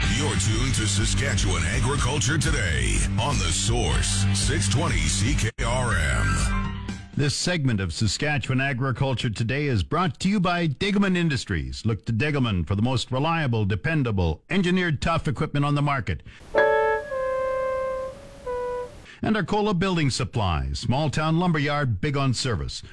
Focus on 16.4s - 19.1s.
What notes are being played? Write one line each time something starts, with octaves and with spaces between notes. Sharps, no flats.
A4 C#5 D5 G#6
C5
B4